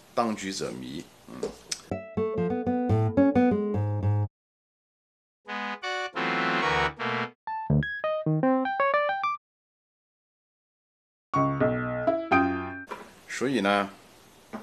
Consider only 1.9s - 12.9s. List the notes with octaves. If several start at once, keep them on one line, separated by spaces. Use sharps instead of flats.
E5
A3
F3
B3
B3
A2
C#4
B3
G#3
G#2
G#2
G#3 B3
F#4 D5 F#5 D6
E3 F#3 A3 B3 C4 F4
D2 E3 F#4 A#4 B4 C#6
B2 A3 A#3
A5
D2
G#6
D#5
D#3
C4
G5
C#5
D5
G5
D6
C#2 C#6
B1
E4
F#2 F4 G5 D#6 G6 D7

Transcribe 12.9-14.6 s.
所以呢，